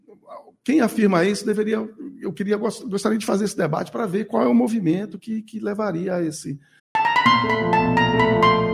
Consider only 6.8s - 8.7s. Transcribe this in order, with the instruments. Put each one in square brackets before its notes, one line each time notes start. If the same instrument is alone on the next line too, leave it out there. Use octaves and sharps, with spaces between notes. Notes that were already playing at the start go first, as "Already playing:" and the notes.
[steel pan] A5
A#5
B5
[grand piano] A#2 [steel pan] C6
[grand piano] A3
[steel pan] B5
[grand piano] F3
[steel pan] A5
[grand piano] B1
[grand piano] A#2 [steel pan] A#5
[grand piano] A3
[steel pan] B5
[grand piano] F3
[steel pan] C6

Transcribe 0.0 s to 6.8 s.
quem afirma isso deveria, eu queria gostaria de fazer esse debate para ver qual é o movimento que, que levaria a esse,